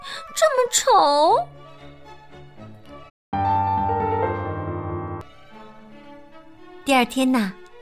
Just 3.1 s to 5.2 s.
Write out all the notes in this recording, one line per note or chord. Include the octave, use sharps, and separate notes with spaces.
G2 G5
A5
G2
A5
G2 G5
A#4
G2 A4
A#4
F2 C5
D#3
F2
F2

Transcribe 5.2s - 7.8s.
第二天呐，